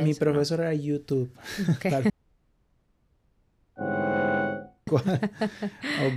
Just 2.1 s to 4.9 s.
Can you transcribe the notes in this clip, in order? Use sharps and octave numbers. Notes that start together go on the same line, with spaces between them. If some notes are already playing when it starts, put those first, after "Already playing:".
G1 G#2 E3 C4 C#5 F#5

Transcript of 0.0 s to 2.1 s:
eso. Mi profesor era YouTube, tal